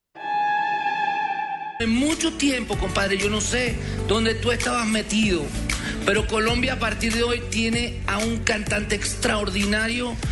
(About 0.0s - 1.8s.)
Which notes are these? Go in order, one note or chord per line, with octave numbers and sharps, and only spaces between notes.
G#5 A5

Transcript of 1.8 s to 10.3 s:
en mucho tiempo, compadre, yo no sé dónde tú estabas metido. Pero Colombia a partir de hoy tiene a un cantante extraordinario